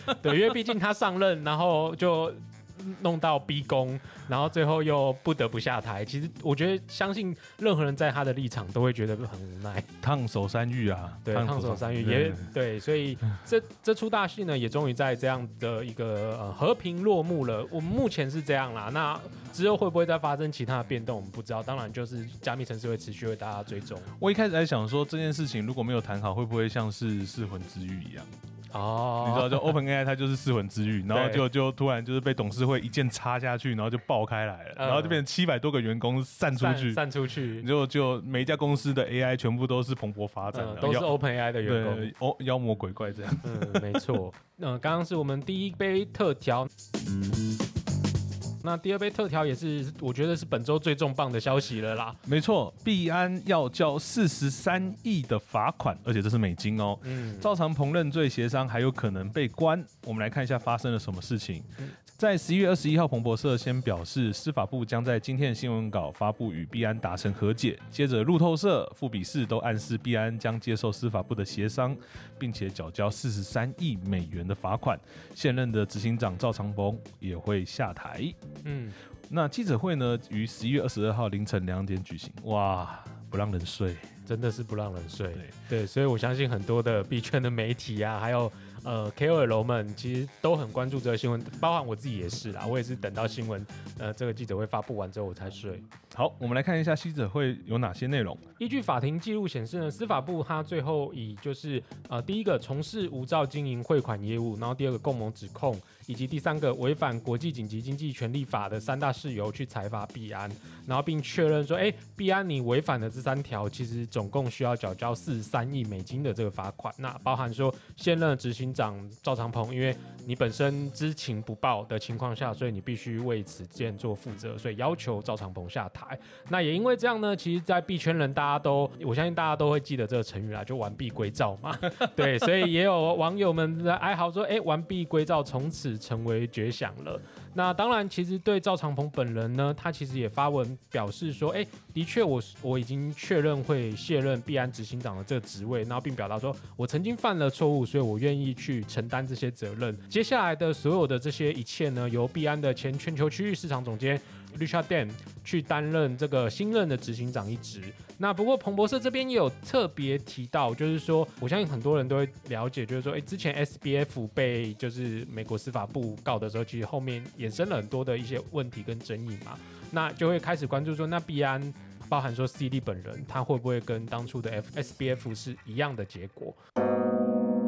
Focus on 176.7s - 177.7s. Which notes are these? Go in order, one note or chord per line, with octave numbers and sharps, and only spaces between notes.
G#2 B2 A#3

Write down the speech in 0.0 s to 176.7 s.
对，因为毕竟他上任，然后就。弄到逼宫，然后最后又不得不下台。其实我觉得，相信任何人在他的立场都会觉得很无奈。烫手山芋啊，对，烫手山芋也对，所以 这这出大戏呢，也终于在这样的一个呃和平落幕了。我们目前是这样啦，那之后会不会再发生其他的变动，我们不知道。当然，就是加密城市会持续为大家追踪。我一开始在想说，这件事情如果没有谈好，会不会像是噬魂之玉一样？哦，你知道，就 Open AI 它就是四魂之域，然后就就突然就是被董事会一剑插下去，然后就爆开来了，然后就变成七百多个员工散出去，散出去，就就每一家公司的 AI 全部都是蓬勃发展的，都是 Open AI 的员工，哦，妖魔鬼怪这样，嗯，没错， 嗯，刚刚是我们第一杯特调。那第二杯特调也是，我觉得是本周最重磅的消息了啦。没错，币安要交四十三亿的罚款，而且这是美金哦。嗯，赵长鹏认罪协商还有可能被关。我们来看一下发生了什么事情。在十一月二十一号，彭博社先表示，司法部将在今天的新闻稿发布与币安达成和解。接着，路透社、富比士都暗示币安将接受司法部的协商，并且缴交四十三亿美元的罚款。现任的执行长赵长鹏也会下台。嗯，那记者会呢，于十一月二十二号凌晨两点举行。哇，不让人睡，真的是不让人睡。对，所以我相信很多的币圈的媒体啊，还有。呃，KOL 们其实都很关注这个新闻，包含我自己也是啦。我也是等到新闻，呃，这个记者会发布完之后我才睡。好，我们来看一下记者会有哪些内容。依据法庭记录显示呢，司法部他最后以就是呃第一个从事无照经营汇款业务，然后第二个共谋指控，以及第三个违反国际紧急经济权利法的三大事由去裁罚币安，然后并确认说，哎，币安你违反的这三条，其实总共需要缴交四十三亿美金的这个罚款。那包含说现任执行。长赵长鹏，因为你本身知情不报的情况下，所以你必须为此件做负责，所以要求赵长鹏下台。那也因为这样呢，其实，在币圈人大家都，我相信大家都会记得这个成语啦，就完璧归赵嘛。对，所以也有网友们在哀嚎说，哎，完璧归赵从此成为绝响了。那当然，其实对赵长鹏本人呢，他其实也发文表示说，哎，的确，我我已经确认会卸任币安执行长的这个职位，然后并表达说我曾经犯了错误，所以我愿意去去承担这些责任。接下来的所有的这些一切呢，由币安的前全球区域市场总监。Richard Dan 去担任这个新任的执行长一职。那不过彭博社这边也有特别提到，就是说，我相信很多人都会了解，就是说，哎，之前 SBF 被就是美国司法部告的时候，其实后面衍生了很多的一些问题跟争议嘛。那就会开始关注说，那币安 包含说 CD 本人，他会不会跟当初的 FSBF 是一样的结果？